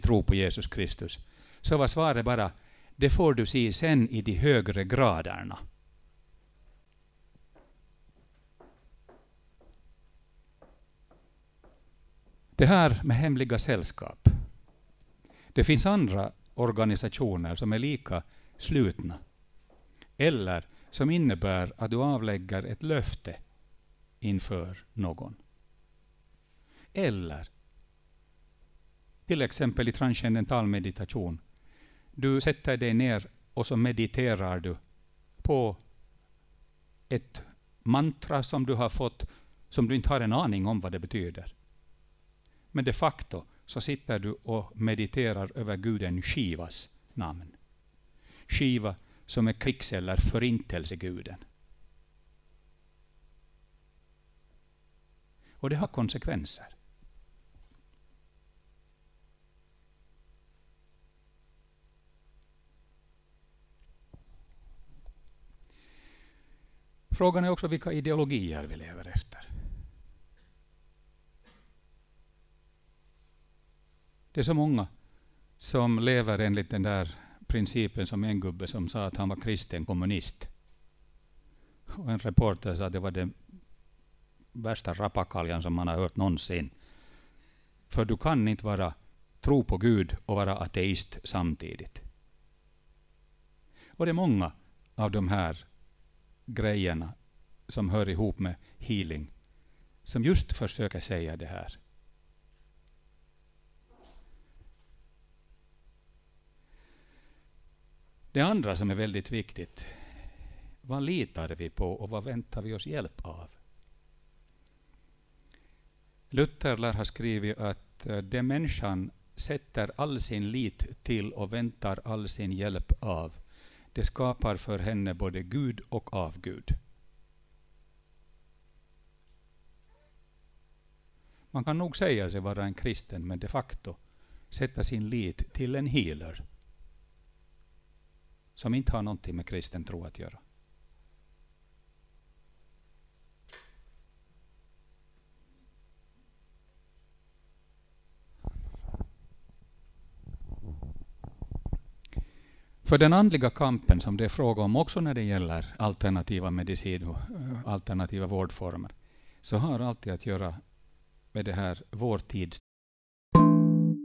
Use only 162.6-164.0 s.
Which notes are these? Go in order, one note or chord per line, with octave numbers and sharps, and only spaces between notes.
E3 A3 D4 C6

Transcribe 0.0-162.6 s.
tro på Jesus Kristus, så var svaret bara det får du se sen i de högre graderna. Det här med hemliga sällskap. Det finns andra organisationer som är lika slutna. Eller som innebär att du avlägger ett löfte inför någon. Eller till exempel i transcendental meditation. Du sätter dig ner och så mediterar du på ett mantra som du har fått, som du inte har en aning om vad det betyder. Men de facto så sitter du och mediterar över guden Shivas namn. Shiva som är krigs eller förintelseguden. Och det har konsekvenser. Frågan är också vilka ideologier vi lever efter. Det är så många som lever enligt den där principen som en gubbe som sa att han var kristen kommunist. Och en reporter sa att det var den värsta rappakaljan som man har hört någonsin. För du kan inte vara tro på Gud och vara ateist samtidigt. Och det är många av de här grejerna som hör ihop med healing som just försöker säga det här. Det andra som är väldigt viktigt, vad litar vi på och vad väntar vi oss hjälp av? Luther lär ha skrivit att eh, det människan sätter all sin lit till och väntar all sin hjälp av, det skapar för henne både Gud och avgud. Man kan nog säga sig vara en kristen, men de facto sätta sin lit till en healer som inte har någonting med kristen tro att göra. För den andliga kampen som det är fråga om också när det gäller alternativa medicin och eh, alternativa vårdformer, så har alltid att göra med det här vår tids